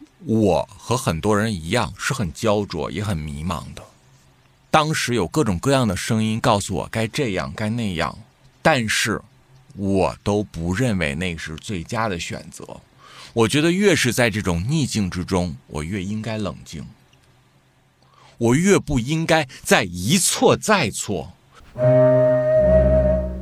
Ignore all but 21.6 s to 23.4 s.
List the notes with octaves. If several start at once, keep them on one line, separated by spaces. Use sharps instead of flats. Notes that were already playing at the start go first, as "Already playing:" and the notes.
C3 D#5
C2 F#3